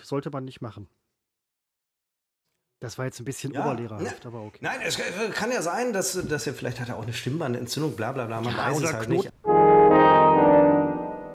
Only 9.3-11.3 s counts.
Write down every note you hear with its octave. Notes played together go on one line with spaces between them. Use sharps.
F2 D#3 G3 F4 G#4
C4 D#4
B3 D4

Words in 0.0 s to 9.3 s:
Sollte man nicht machen. Das war jetzt ein bisschen Ja, oberlehrerhaft, ne- aber okay. Nein, es kann ja sein, dass, dass er vielleicht hat er auch eine Stimmbandentzündung, bla bla bla. Man weiß oder es halt Knoten nicht.